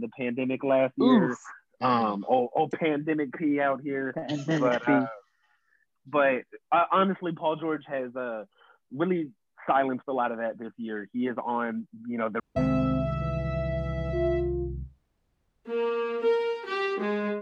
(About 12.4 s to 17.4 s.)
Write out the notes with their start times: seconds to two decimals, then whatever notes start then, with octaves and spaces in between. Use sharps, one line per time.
12.56 C2 D#3 G#3 C4 E5
13.20 E3
14.13 F4
15.68 A#3
16.23 A#4
16.67 G4
17.01 G#3